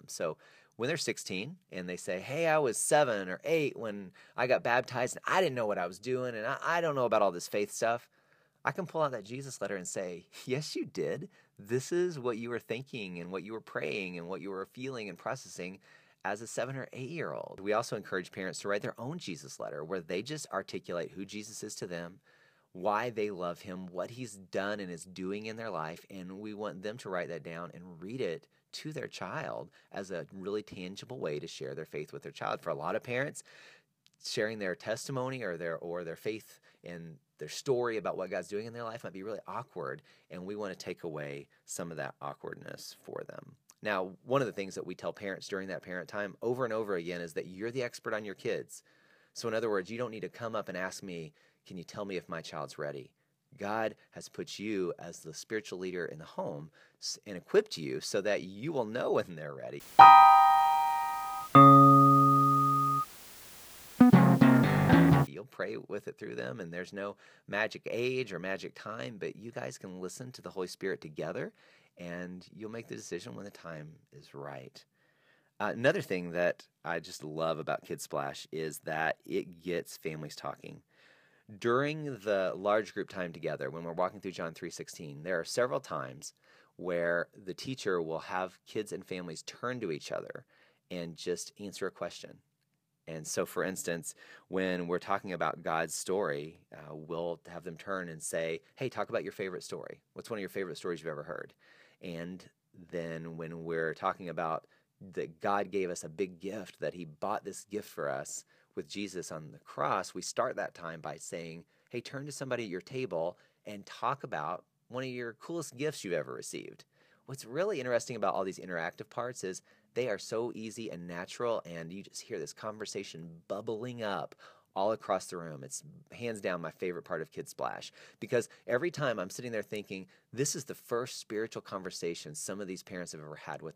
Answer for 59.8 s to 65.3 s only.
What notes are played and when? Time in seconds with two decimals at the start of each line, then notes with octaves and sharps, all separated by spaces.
59.99 G5 A#5 B5 D#6
61.55 C#3 D#6
64.01 B3
64.12 C3 F3 G#3 C4
64.41 C3 A#3 C4
64.63 G1 C3
64.92 E2 E3 F3 C#4
65.11 D#2 C#3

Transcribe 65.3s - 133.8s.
You'll pray with it through them, and there's no magic age or magic time, but you guys can listen to the Holy Spirit together, and you'll make the decision when the time is right. Uh, another thing that I just love about Kid Splash is that it gets families talking. During the large group time together when we're walking through John 3:16 there are several times where the teacher will have kids and families turn to each other and just answer a question. And so for instance when we're talking about God's story uh, we'll have them turn and say hey talk about your favorite story. What's one of your favorite stories you've ever heard? And then when we're talking about that God gave us a big gift, that He bought this gift for us with Jesus on the cross, we start that time by saying, Hey, turn to somebody at your table and talk about one of your coolest gifts you've ever received. What's really interesting about all these interactive parts is they are so easy and natural, and you just hear this conversation bubbling up all across the room. It's hands down my favorite part of Kid Splash because every time I'm sitting there thinking, this is the first spiritual conversation some of these parents have ever had with